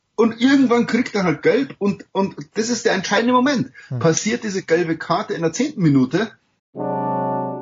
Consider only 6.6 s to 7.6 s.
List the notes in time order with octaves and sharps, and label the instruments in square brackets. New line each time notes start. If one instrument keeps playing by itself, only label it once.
[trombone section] C3 F#3 G#3 C4 D4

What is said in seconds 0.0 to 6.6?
und irgendwann kriegt er halt gelb und, und das ist der entscheidende Moment. Hm. Passiert diese gelbe Karte in der zehnten Minute,